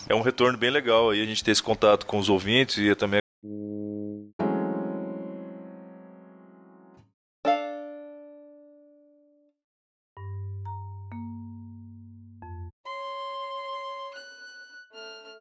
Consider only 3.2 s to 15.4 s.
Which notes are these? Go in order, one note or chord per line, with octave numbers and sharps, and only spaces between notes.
G#2
E3 F#3 G#3 A3 C4 C#4
D4 A4 F5
G2
A#5
A#3
F2
C#5 C6
F#6
A3 F6